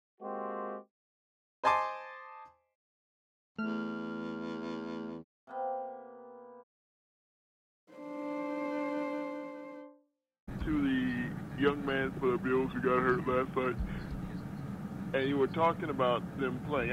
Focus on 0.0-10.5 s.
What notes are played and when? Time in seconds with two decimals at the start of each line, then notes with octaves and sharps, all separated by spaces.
0.21 G#3 A#3 C4 F#4 G4
1.64 C5 D#5 G#5 A5 C6 D6
3.58 E2 A3 F6
5.47 C3 A#3 B3
7.93 D4 C5